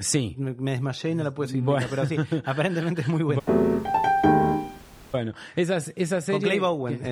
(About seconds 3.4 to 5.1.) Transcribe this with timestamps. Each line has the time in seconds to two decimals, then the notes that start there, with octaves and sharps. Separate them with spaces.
3.47 E2 C3 F#3 A3
3.85 G5
3.94 A5
4.04 G5
4.23 E1 D#2 D#3 A3 G5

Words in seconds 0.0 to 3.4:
Sí. Me, desmayé y no la pude seguir, bueno. pero sí, aparentemente es muy buena.